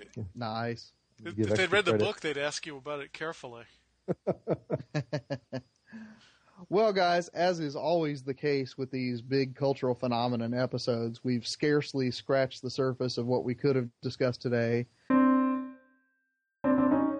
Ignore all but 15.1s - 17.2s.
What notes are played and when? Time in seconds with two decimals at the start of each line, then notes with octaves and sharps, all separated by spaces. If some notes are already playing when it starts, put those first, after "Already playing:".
Already playing: C4 D4
16.64 C4 D4
16.78 C4 D4
16.91 C#4 D#4